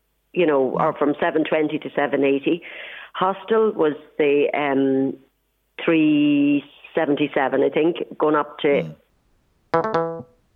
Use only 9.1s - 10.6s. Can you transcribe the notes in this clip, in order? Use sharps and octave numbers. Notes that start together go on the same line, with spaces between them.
E3
A3
E3